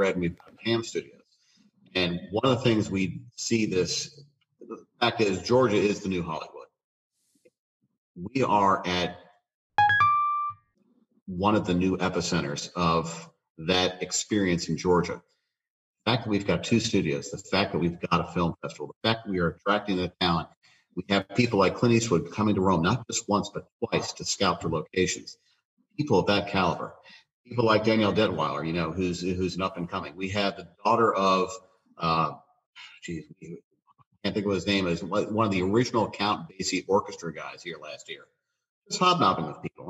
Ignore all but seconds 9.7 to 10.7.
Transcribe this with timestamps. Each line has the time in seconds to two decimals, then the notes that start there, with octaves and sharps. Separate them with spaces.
9.78 G#5
9.89 G#6
10.00 D6